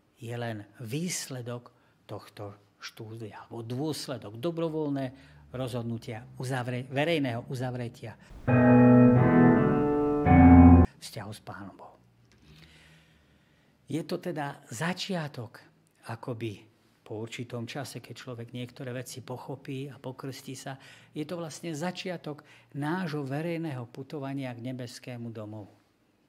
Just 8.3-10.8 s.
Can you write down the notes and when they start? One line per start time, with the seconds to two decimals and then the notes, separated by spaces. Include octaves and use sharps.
8.48 B2 A3 C5 D#5 G#5
9.16 B2 E3 G#3 A3
9.56 D3
10.25 F2 B2 C4 D5 F#5 G#5